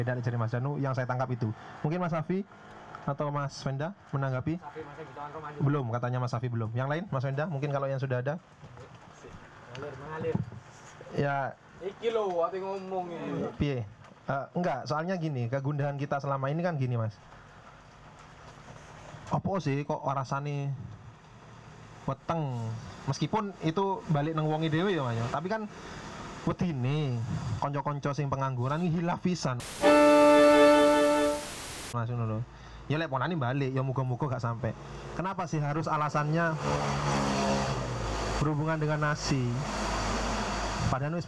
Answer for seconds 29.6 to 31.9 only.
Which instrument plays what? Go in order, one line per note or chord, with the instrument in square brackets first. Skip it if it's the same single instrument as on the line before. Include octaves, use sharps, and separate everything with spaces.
[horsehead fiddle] D4 A4